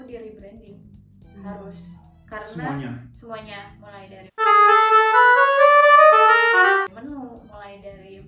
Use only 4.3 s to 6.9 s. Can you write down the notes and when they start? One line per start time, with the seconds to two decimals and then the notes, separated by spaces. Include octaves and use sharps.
4.39 A4
4.46 G#4
4.68 A4
4.91 A4
5.14 B4
5.36 C#5
5.59 D5
5.82 D5
5.97 D#5
6.12 A4
6.28 A#4
6.53 F#4
6.63 G4